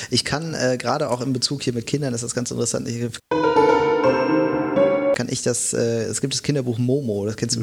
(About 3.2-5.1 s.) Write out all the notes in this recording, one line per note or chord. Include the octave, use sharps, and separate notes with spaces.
D#3 B4
A#4
D2 A4
A#4
D2
C3 C5
D#3
D2
G3 C#5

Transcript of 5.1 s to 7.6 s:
kann ich das, äh, es gibt das Kinderbuch Momo, das kennst du mhm.